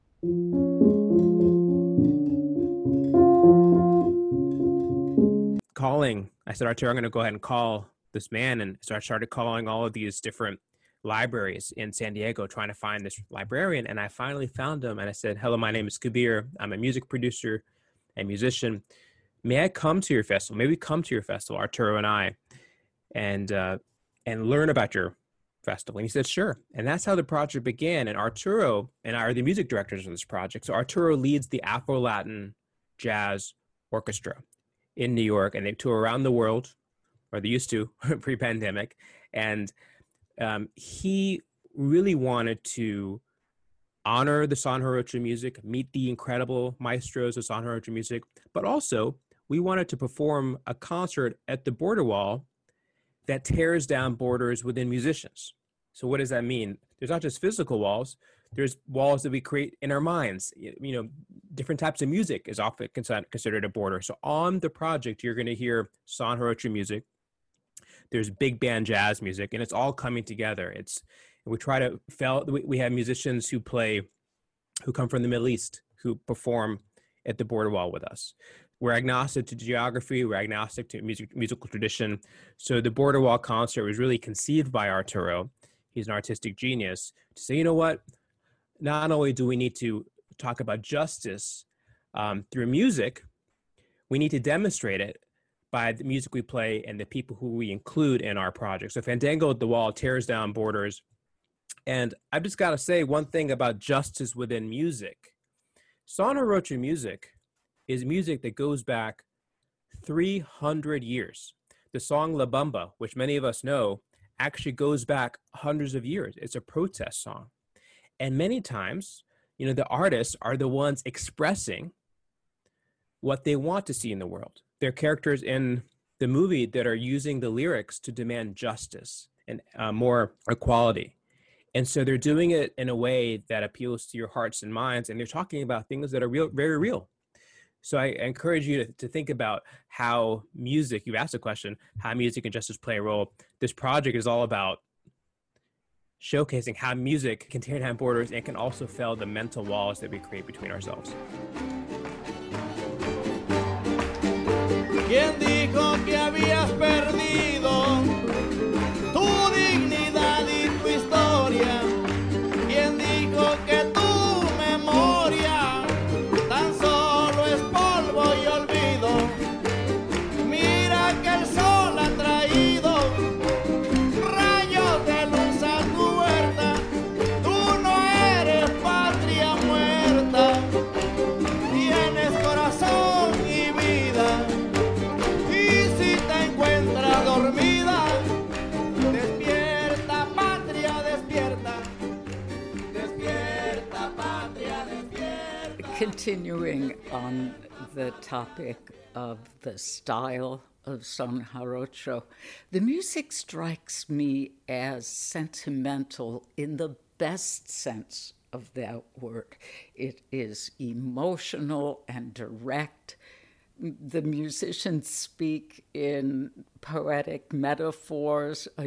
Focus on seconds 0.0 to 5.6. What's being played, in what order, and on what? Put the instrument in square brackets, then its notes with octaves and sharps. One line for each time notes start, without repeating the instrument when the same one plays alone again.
[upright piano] F3
C#4
G#3
F3
F3
C#4
D3
C#4
F4
C#3
F4
F3
F4
F4
C#3
F4
C#3
G#3